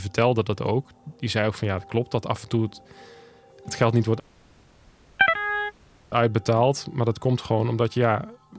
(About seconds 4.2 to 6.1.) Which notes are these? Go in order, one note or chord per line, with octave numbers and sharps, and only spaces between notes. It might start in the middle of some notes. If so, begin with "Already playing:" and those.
G5
E5
G#4